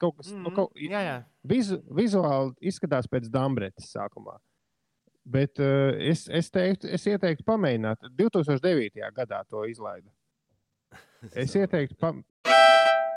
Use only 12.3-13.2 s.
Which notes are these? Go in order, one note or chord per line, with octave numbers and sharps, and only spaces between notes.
E5 G5